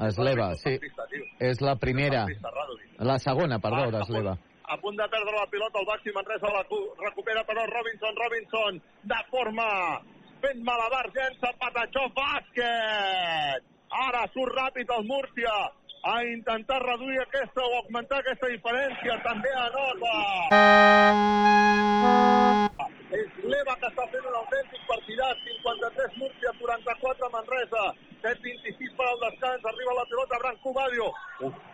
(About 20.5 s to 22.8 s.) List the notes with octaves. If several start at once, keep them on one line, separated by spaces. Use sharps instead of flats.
G#3 D#5 G5
G#5
B3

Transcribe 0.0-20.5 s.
Esleva, sí. És la primera. La segona, perdó, d'Esleva. a punt de perdre la pilota, el Baxi Manresa la cu- recupera però Robinson, Robinson, de forma fent malabar, llença Patachó, bàsquet! Ara surt ràpid el Múrcia a intentar reduir aquesta o augmentar aquesta diferència, també anota!